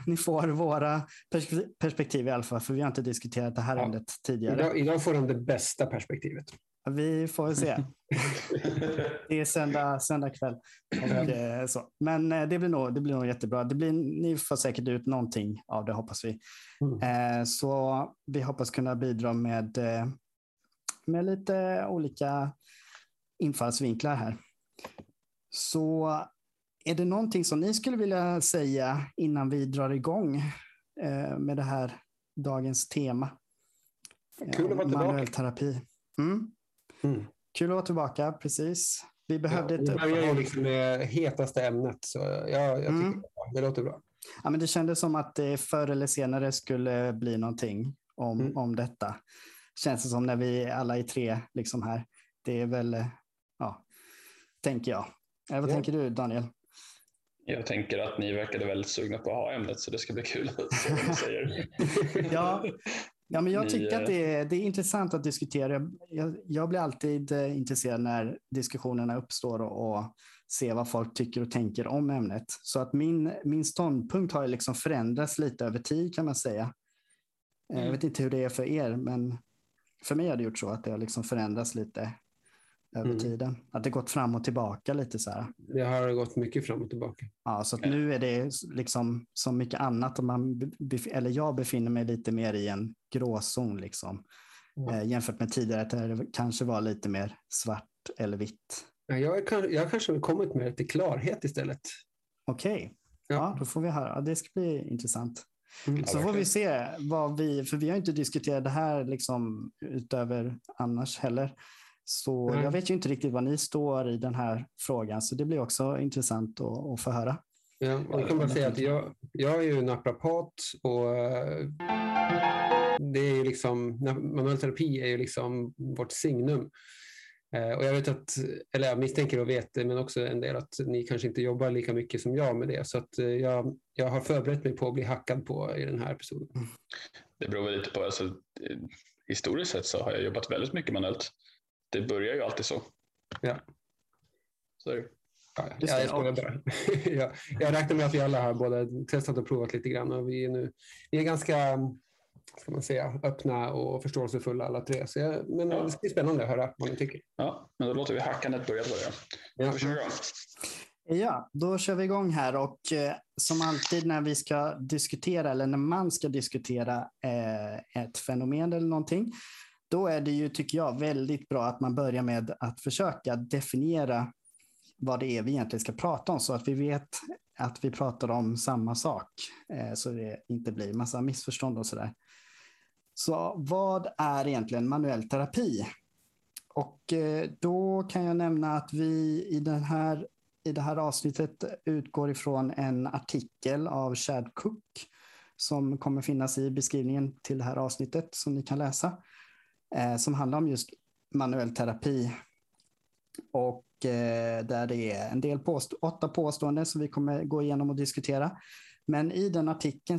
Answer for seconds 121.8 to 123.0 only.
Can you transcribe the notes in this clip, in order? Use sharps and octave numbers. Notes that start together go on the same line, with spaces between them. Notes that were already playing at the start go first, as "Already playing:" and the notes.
Already playing: F3
A3 G5 A5
F5 G5
F3
G#5 A#5
B3 G#5 A#5